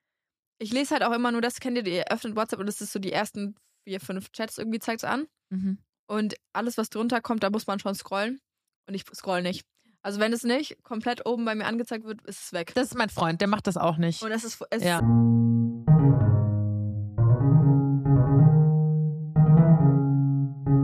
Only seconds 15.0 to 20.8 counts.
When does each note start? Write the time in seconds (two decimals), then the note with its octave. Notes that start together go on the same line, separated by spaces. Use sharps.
15.01 A#2
15.88 D#3
15.99 C#3
16.10 B2
16.20 G#2
17.18 A#2
17.29 B2
17.40 C#3
17.52 D#3
17.62 C#3
18.05 C#3
18.16 B2
18.27 C#3
18.39 D#3
19.36 D#3
19.46 D#3
19.57 E3
19.69 D#3
19.80 C#3
20.66 C#3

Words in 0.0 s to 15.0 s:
Ich lese halt auch immer nur das, kennt ihr, ihr öffnet WhatsApp und das ist so die ersten vier, fünf Chats irgendwie zeigt's an. Mhm. Und alles, was drunter kommt, da muss man schon scrollen. Und ich scroll nicht. Also wenn es nicht komplett oben bei mir angezeigt wird, ist es weg. Das ist mein Freund, der macht das auch nicht. Und das ist, es Ja.